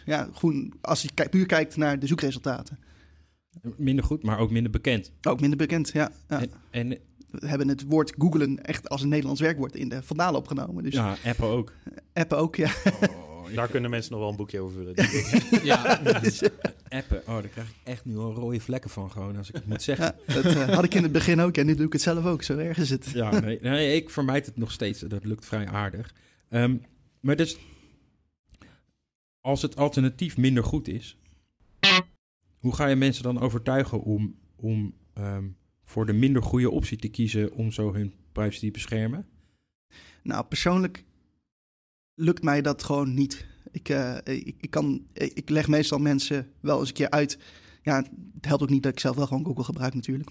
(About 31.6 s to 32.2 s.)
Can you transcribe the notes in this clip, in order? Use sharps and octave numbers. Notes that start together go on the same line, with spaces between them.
G3
F#3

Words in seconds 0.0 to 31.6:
Ja, gewoon als je puur kijkt naar de zoekresultaten. Minder goed, maar ook minder bekend. Ook minder bekend, ja. ja. En, en We hebben het woord googlen echt als een Nederlands werkwoord in de vandalen opgenomen. Dus ja, Apple ook. appen ook, ja. Daar kunnen mensen nog wel een boekje over vullen. Ja, appen. Oh, daar krijg ik echt nu al rode vlekken van gewoon als ik het moet zeggen. Ja, dat eh, had ik in het begin ook en nu doe ik het zelf ook. Zo erg is het. Ja, nee, nee, ik vermijd het nog steeds. Dat lukt vrij aardig. Ehm, maar dus, als het alternatief minder goed is,